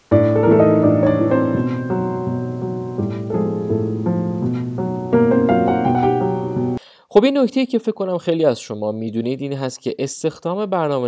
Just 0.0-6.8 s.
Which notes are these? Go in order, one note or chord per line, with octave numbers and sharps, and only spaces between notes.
A2 D4 D5
A4
A#4
E3 A3 A4
D#4 D#5
A2 D4 D5
C#5
D4 D5
E3
C4 C5
B2
F#3
B2
F#3
A2 G3 G4
A4
F3 G#3 G#4
A2 A3 A4
F3
B2
F#3
B2 A#3 A#4
C4 C5
F#3 F4 F5
F#4 F#5
B2 G5
F#5
G4 G5
F#3
B2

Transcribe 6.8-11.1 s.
خب این نکته که فکر کنم خیلی از شما می‌دونید این هست که استخدام برنامه